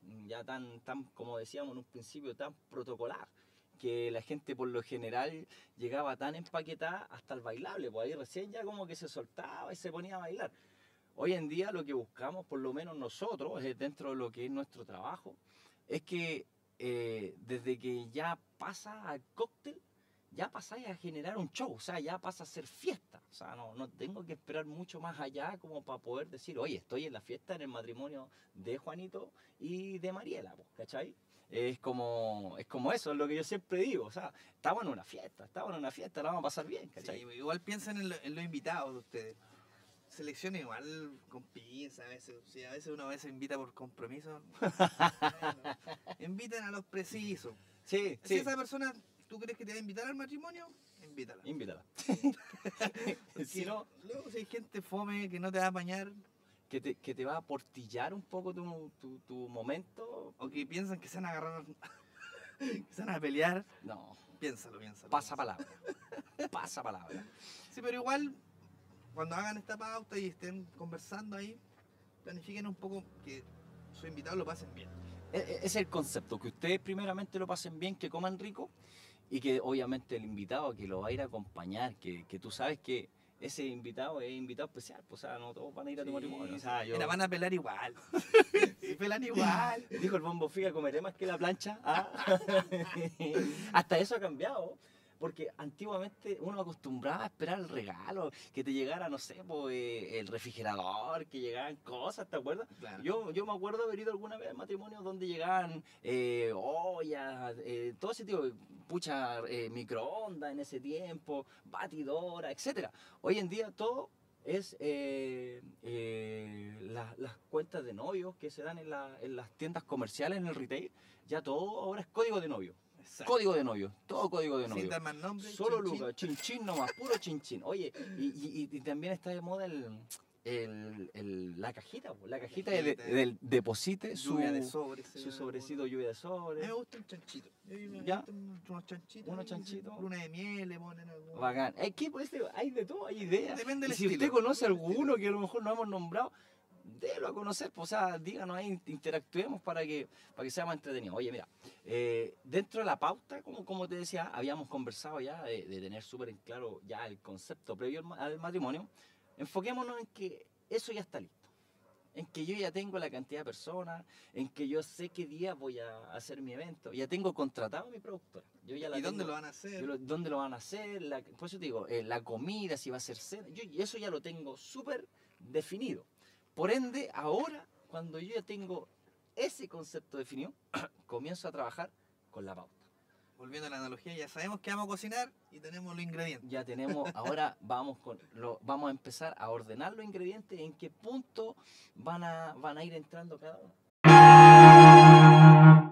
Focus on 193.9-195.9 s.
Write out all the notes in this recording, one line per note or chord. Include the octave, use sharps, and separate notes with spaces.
D#3 F4 G#5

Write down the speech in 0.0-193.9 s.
ya tan, tan, como decíamos en un principio, tan protocolar que la gente por lo general llegaba tan empaquetada hasta el bailable, pues ahí recién ya como que se soltaba y se ponía a bailar. Hoy en día lo que buscamos, por lo menos nosotros, eh, dentro de lo que es nuestro trabajo, es que eh, desde que ya pasa al cóctel, ya pasáis a generar un show, o sea, ya pasa a ser fiesta. O sea, no, no tengo que esperar mucho más allá como para poder decir, oye, estoy en la fiesta, en el matrimonio de Juanito y de Mariela, pues, ¿cachai? Es como, es como eso, es lo que yo siempre digo, o sea, estamos en una fiesta, estamos en una fiesta, la vamos a pasar bien, ¿cachai? Sí, igual piensen en, lo- en los invitados de ustedes. Selecciona igual con pinza a veces. O sea, a veces uno a veces invita por compromiso. Bueno, inviten a los precisos. Sí, Si sí, esa persona, ¿tú crees que te va a invitar al matrimonio? Invítala. invítala. Si no, Luego si hay gente fome que no te va a apañar que te, que te va a portillar un poco tu, tu, tu momento, o que piensan que se van a agarrar, que se van a pelear, no, piénsalo, piénsalo. pasa palabra, pasa palabra. Sí, pero igual, cuando hagan esta pauta y estén conversando ahí, planifiquen un poco que sus invitados lo pasen bien. E- e- es el concepto, que ustedes primeramente lo pasen bien, que coman rico y que obviamente el invitado que lo va a ir a acompañar, que, que tú sabes que ese invitado es invitado especial, pues, o sea, no todos van a ir a tu Sí, matrimonio. O sea, yo... Mira, van a pelar igual. Sí, pelan igual. Dijo el bombo figa, comeré más que la plancha. Ah. Hasta eso ha cambiado. Porque antiguamente uno acostumbraba a esperar el regalo, que te llegara, no sé, eh, el refrigerador, que llegaban cosas, ¿te acuerdas? Claro. Yo, yo me acuerdo haber ido alguna vez a matrimonios donde llegaban eh, ollas, eh, todo ese tipo pucha, microondas en ese tiempo, batidora, etcétera. Hoy en día todo es eh, eh, la- las cuentas de novios que se dan en, la- en las tiendas comerciales, en el retail. Ya todo ahora es código de novio. Exacto. Código de novio, todo código de novio. Sin dar más nombres. Solo chin. Lucas, chin chin nomás, puro chin chin. Oye, y, y- y también está de moda el, el- el- la cajita, po, la cajita de, Cajita. del deposite su, Lluvia de sobres. se su llama, sobrecito lluvia de A sobre. mí me gusta el chanchito. Me Ya. gustan unos- chanchitos. Unos chanchitos. Luna de miel, le ponen algo. Bacán. Es que pues, hay de todo, hay ideas. Depende Y del si estilo. usted conoce alguno que a lo mejor no hemos nombrado, délo a conocer, pues, o sea, díganos ahí, interactuemos para que, para que sea más entretenido. Oye, mira, eh, dentro de la pauta, como, como te decía, habíamos conversado ya de, de tener súper en claro ya el concepto previo al, ma- al matrimonio. Enfoquémonos en que eso ya está listo. En que yo ya tengo la cantidad de personas, en que yo sé qué día voy a hacer mi evento. Ya tengo contratado a mi productora. Yo ya la ¿Y dónde tengo- lo van a hacer? lo- dónde lo van a hacer, la, por eso te digo, eh, la comida, si va a ser cena, yo eso ya lo tengo súper definido. Por ende, ahora, cuando yo ya tengo ese concepto definido, comienzo a trabajar con la pauta. Volviendo a la analogía, ya sabemos que vamos a cocinar y tenemos los ingredientes. Ya tenemos, ahora vamos con lo, vamos a empezar a ordenar los ingredientes, en qué punto van a, van a ir entrando cada uno.